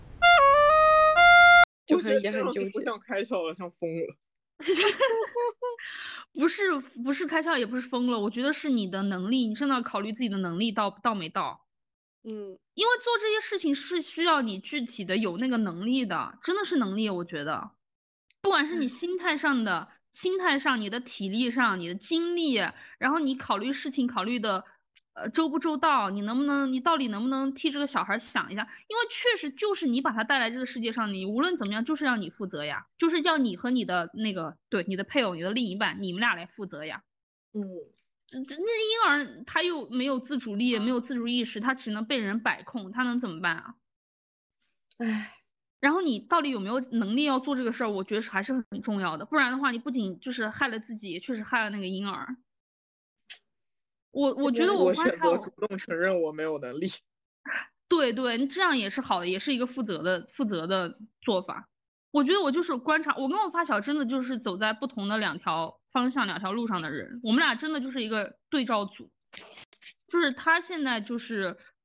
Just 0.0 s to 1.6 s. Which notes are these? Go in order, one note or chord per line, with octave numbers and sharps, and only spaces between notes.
F5
C#5
D5
D#5
F5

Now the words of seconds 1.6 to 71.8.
就很也很纠结。不像开窍了，想疯了。不是不是开窍，也不是疯了。我觉得是你的能力，你真的要考虑自己的能力到到没到。嗯，因为做这些事情是需要你具体的有那个能力的，真的是能力。我觉得，不管是你心态上的、心态上、你的体力上、你的精力，然后你考虑事情考虑的。呃，周不周到？你能不能？你到底能不能替这个小孩想一下？因为确实就是你把他带来这个世界上，你无论怎么样，就是让你负责呀，就是要你和你的那个对你的配偶、你的另一半，你们俩来负责呀。嗯，这这那婴儿他又没有自主力，没有自主意识，他只能被人摆控，他能怎么办啊？唉，然后你到底有没有能力要做这个事儿？我觉得还是很重要的，不然的话，你不仅就是害了自己，也确实害了那个婴儿。我我觉得我选择主动承认我没有能力，对 对，你这样也是好的，也是一个负责的负责的做法。我觉得我就是观察，我跟我发小真的就是走在不同的两条方向、两条路上的人，我们俩真的就是一个对照组。就是他现在就是，